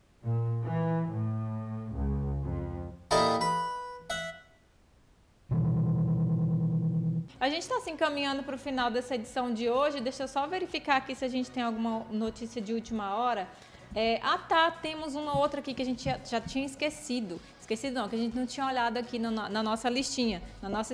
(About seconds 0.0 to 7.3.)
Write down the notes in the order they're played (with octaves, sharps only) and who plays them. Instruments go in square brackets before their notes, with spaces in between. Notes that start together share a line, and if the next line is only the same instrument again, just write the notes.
[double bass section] A#2
E3
A2
C#2
F2
[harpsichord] A#2 D#4 E4 G4 A4 D#5
B4
E5 F#5
[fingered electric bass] B2 D#3 E3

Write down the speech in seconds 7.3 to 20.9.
A gente está se encaminhando para o final dessa edição de hoje. Deixa eu só verificar aqui se a gente tem alguma notícia de última hora. É, ah, tá. Temos uma outra aqui que a gente já, já tinha esquecido. Esquecido não, que a gente não tinha olhado aqui no- na nossa listinha, na nossa